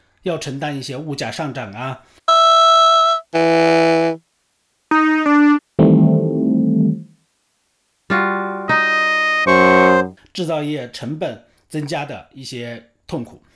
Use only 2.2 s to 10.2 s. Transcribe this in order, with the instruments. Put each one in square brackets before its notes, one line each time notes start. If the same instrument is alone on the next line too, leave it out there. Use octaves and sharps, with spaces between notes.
[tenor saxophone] E5
E3
[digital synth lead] D#4
D4
[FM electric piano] D#3 E3 G3 A3 C4
[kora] G3 F4 F#4
[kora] D#4 [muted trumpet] D#5
[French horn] F#2 [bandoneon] C5 [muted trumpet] C#6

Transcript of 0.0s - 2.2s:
要承担一些物价上涨啊，